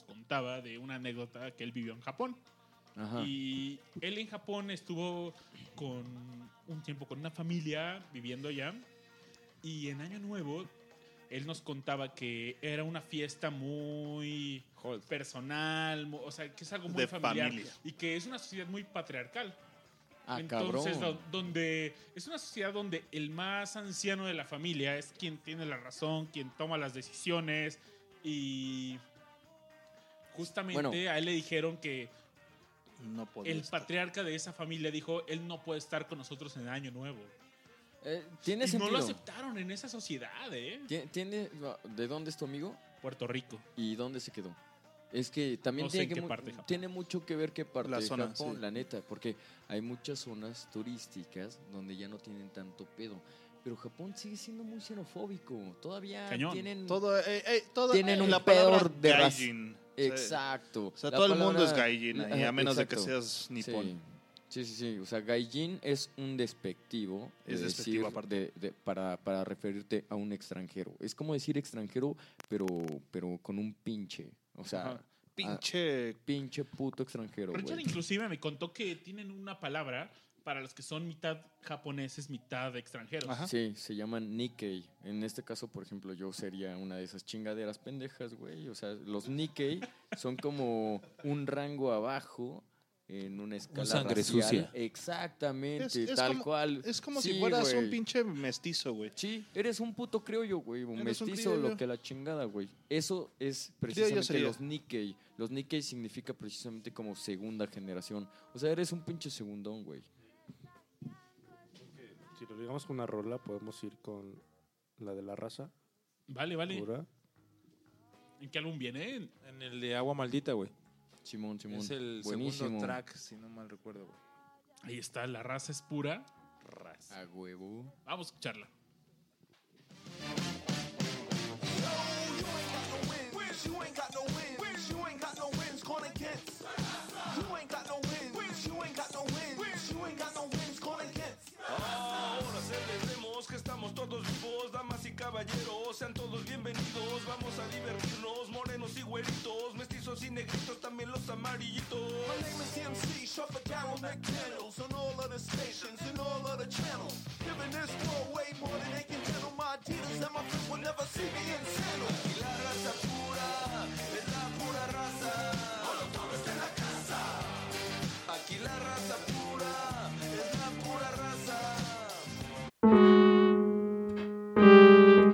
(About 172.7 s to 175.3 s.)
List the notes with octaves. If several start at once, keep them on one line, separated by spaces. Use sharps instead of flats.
A3
G#3 F#4
G#3
G3 G4
G#3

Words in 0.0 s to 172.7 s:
contaba de una anécdota que él vivió en Japón. Ajá. Y él en Japón estuvo con un tiempo con una familia viviendo allá. Y en Año Nuevo, él nos contaba que era una fiesta muy personal, o sea, que es algo muy De familiar. familia. Y que es una sociedad muy patriarcal. Ah, Entonces, cabrón. donde es una sociedad donde el más anciano de la familia es quien tiene la razón, quien toma las decisiones y justamente Bueno. a él le dijeron que No el estar. patriarca de esa familia dijo, él no puede estar con nosotros en el año nuevo. Eh, tiene y sentido. no lo aceptaron en esa sociedad, ¿eh? Tie- ¿Tiene, ¿De dónde es tu amigo? Puerto Rico. ¿Y dónde se quedó? Es que también No sé tiene, en que mu- parte de Japón. tiene mucho que ver qué parte La de zona, Japón, sí. la neta, porque hay muchas zonas turísticas donde ya no tienen tanto pedo. Pero Japón sigue siendo muy xenofóbico. Todavía Cañón. tienen Todo, eh, eh, todo- Tienen eh, un la pedo palabra de gaijin. Exacto. O sea, La todo el mundo es gaijin, Ajá, a menos de que seas nipón. Sí, sí, sí. O sea, gaijin es un despectivo. de Es despectivo decir- aparte. de- de- para, para referirte a un extranjero. Es como decir extranjero, pero, pero con un pinche. O sea, Ajá. Pinche. pinche puto extranjero, Richard inclusive me contó que tienen una palabra para los que son mitad japoneses, mitad extranjeros. Sí, se llaman Nikkei. En este caso, por ejemplo, yo sería una de esas chingaderas pendejas, güey. O sea, los Nikkei son como un rango abajo en una escala sangre racial. sucia. Exactamente, Es, es tal como, cual. Es como Sí, si fueras güey. un pinche mestizo, güey. Sí, eres un puto criollo, güey. Un Eres mestizo, lo que la chingada, güey. Eso es precisamente los Nikkei. Los Nikkei significa precisamente como segunda generación. O sea, eres un pinche segundón, güey. Si lo ligamos con una rola, podemos ir con la de la raza. Vale, vale. pura. ¿En qué álbum viene? En el de Agua Maldita, güey. Simón, Simón. Es el Buenísimo. segundo track, si no mal recuerdo, güey. Ahí está, la raza es pura. A huevo. Vamos a escucharla. Estamos todos vivos, damas y caballeros, sean todos bienvenidos, vamos a divertirnos, morenos y güeritos, mestizos y negritos, también los amarillitos. My name is TMC, Shuffle Carol McDaniels on all of the stations and all of the channels. Giving this world way more than they can handle. My Adidas and my friends will never see me in sandals. Y la raza pura es la pura raza. Molotovs en la casa. Aquí la raza pura